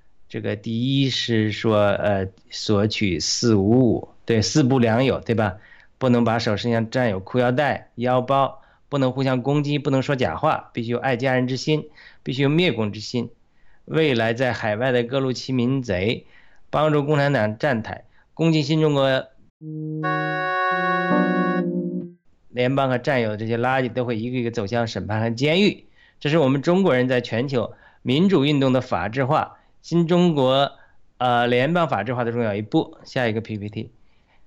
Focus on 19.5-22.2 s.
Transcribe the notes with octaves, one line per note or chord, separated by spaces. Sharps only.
D#3
F#4 C#5
F3
F#3 B3 D4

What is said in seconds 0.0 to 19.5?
这个第一是说，呃，索取四五五，对，四不良友，对吧？不能把手伸向占有裤腰带、腰包。不能互相攻击，不能说假话，必须有爱家人之心，必须有灭共之心。未来在海外的各路欺民贼，帮助共产党站台，攻击新中国